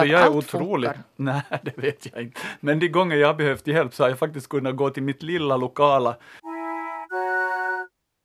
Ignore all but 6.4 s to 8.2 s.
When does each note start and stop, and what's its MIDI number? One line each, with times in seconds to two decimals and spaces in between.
6.44 7.03 64
6.44 7.03 80
6.44 7.03 82
7.11 7.80 66
7.11 7.80 73
7.11 7.80 82
7.11 7.80 90